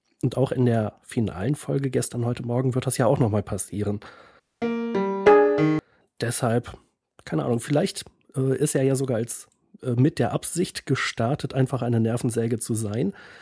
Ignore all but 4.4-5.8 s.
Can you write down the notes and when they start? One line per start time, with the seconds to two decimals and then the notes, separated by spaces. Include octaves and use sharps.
4.62 A#3
4.95 G3
5.26 D4 G#4
5.58 D#3